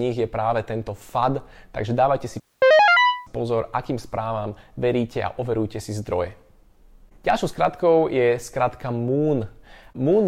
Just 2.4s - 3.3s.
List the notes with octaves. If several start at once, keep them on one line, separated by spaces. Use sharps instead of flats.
C5
D#5
G#5
F5
B5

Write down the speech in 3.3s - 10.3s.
pozor, akým správam veríte a overujte si zdroje. Ďalšou skratkou je skratka MOON. MOON